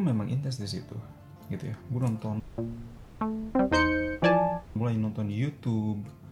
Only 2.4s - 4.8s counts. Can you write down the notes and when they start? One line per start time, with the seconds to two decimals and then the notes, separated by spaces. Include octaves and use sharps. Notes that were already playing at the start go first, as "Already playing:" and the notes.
2.58 A#2
3.21 A3
3.55 G3 C4
3.71 E2 D#4 C5 G6 C#7
4.22 E3 F3 D5 G#5 A5